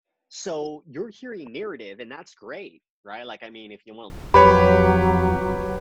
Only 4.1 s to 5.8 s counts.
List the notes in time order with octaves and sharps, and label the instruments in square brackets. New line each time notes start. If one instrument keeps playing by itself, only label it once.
[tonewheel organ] F2 [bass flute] F#3 [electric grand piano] G4 B4 C#5 [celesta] B5